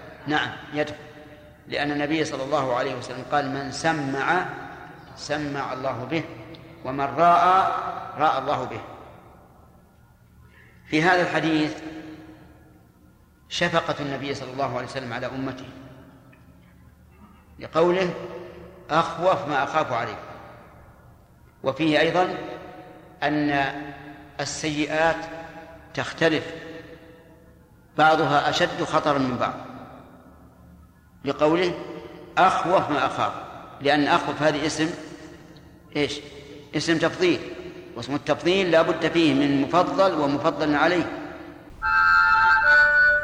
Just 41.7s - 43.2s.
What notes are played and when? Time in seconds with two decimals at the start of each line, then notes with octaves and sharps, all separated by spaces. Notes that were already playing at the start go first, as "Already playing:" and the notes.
41.82 A5 E6 F6 G6
42.62 D5 F#6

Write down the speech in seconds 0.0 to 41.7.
نعم يدخل. لأن النبي صلى الله عليه وسلم قال من سمع سمع الله به ومن رأى رأى الله به. في هذا الحديث شفقة النبي صلى الله عليه وسلم على أمته لقوله أخوف ما أخاف عليكم وفيه أيضا أن السيئات تختلف بعضها أشد خطرا من بعض. لقوله أخوف ما أخاف لأن أخوف هذه اسم إيش؟ اسم تفضيل. واسم التفضيل لا بد فيه من مفضل ومفضل عليه.